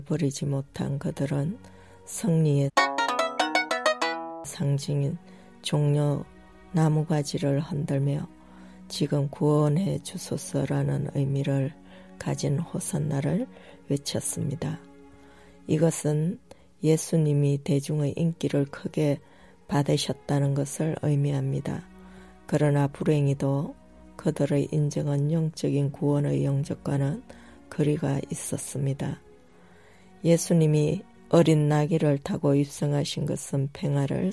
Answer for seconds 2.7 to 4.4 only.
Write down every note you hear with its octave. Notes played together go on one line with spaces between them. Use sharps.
C#3 F#4
A#4
B3
E5
D#3 F#5
F#5
B3 E5
D#5
E3 B4